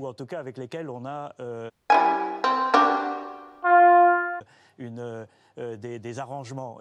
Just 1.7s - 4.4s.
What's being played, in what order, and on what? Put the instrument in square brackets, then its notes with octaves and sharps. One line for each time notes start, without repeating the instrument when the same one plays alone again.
[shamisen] G3 E4 G#5
C4
D4 F#4 G4
[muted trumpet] F4